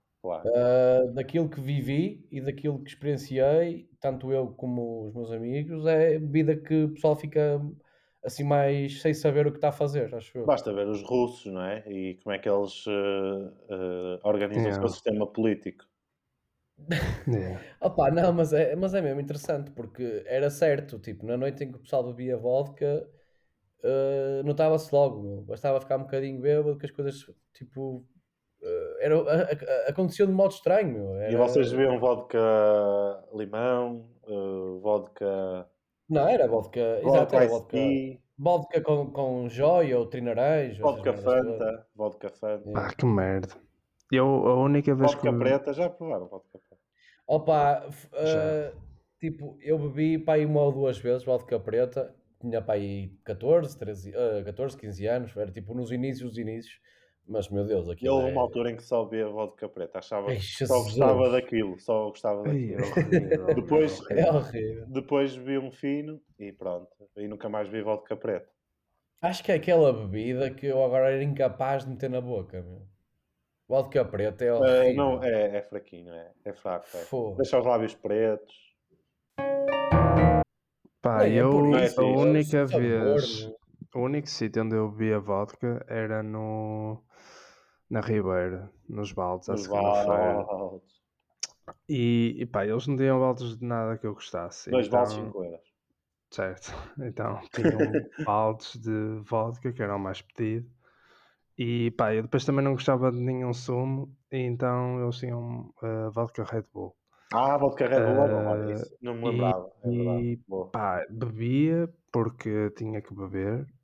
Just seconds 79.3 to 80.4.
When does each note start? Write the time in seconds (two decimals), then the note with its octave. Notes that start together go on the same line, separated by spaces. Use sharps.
79.38 C#4
79.68 D5 A#5
79.91 D#1 E2 D6
80.16 D#2 E3 B6